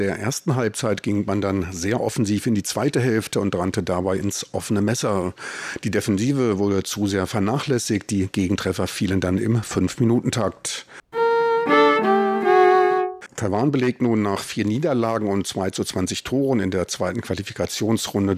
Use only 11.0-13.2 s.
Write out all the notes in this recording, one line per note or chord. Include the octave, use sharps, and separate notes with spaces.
A#4
D4 A4
A3 G4
F#4 G#4